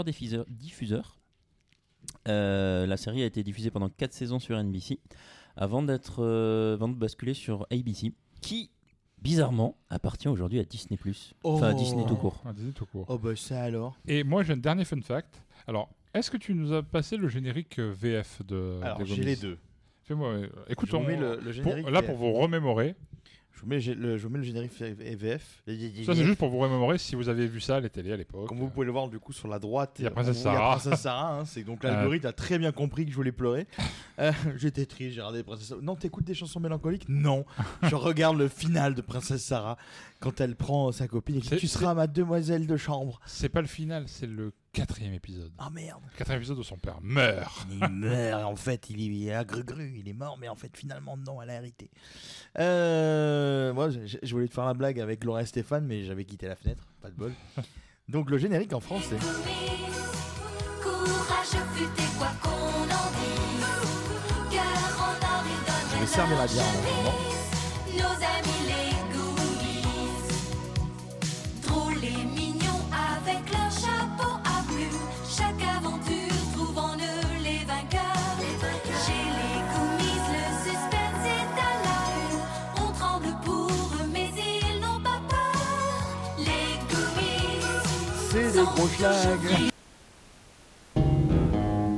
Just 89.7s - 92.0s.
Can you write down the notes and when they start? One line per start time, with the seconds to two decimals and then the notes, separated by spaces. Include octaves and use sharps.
90.96 F#1 C#2 D#3
91.29 F#1 B1 E2
91.53 G#2